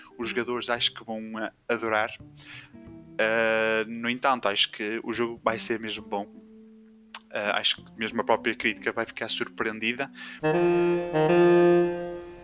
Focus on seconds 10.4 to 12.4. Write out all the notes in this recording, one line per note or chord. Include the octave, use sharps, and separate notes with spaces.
D#3
F3
D#3
F3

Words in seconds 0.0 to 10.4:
Os jogadores acho que vão uh, adorar. Uh, no entanto, acho que o jogo vai ser mesmo bom Uh, acho que mesmo a própria crítica vai ficar surpreendida,